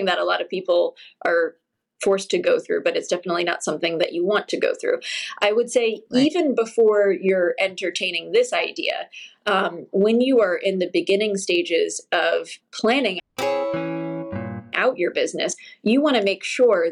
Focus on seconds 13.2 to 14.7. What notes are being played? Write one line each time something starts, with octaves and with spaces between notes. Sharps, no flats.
C4 E4 G4 G#4 C#5
E3 C#4
G2 A#2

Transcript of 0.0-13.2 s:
that a lot of people are forced to go through, but it's definitely not something that you want to go through. I would say, right. even before you're entertaining this idea, um, when you are in the beginning stages of planning